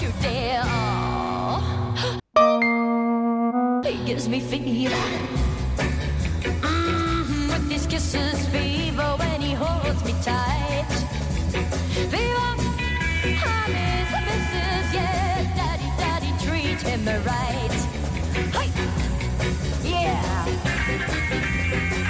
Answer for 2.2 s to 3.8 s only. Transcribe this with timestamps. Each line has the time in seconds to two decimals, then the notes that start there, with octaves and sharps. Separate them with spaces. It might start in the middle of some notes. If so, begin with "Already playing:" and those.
2.36 A#3 D#5 D6
2.62 C7
3.52 B3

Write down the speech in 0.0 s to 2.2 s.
you dare. Oh,